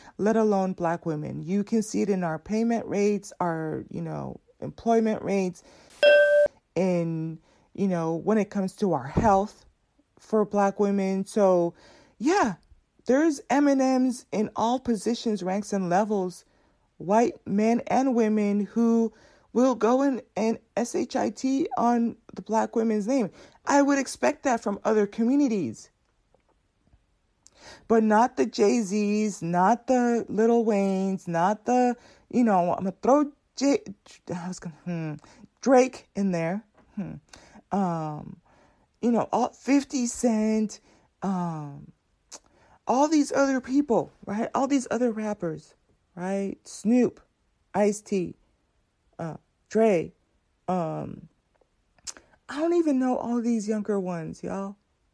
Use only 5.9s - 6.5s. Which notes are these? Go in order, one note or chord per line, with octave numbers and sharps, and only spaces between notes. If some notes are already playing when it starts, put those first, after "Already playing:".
D5